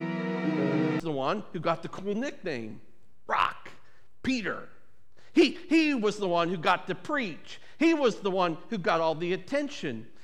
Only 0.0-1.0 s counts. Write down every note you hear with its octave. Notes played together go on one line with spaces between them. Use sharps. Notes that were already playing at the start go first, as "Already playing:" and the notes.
Already playing: E3 F#3 B3 E4 A#4
D#3
C#3
D#3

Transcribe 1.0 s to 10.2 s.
the one who got the cool nickname Rock, Peter. He, he was the one who got to preach. He was the one who got all the attention.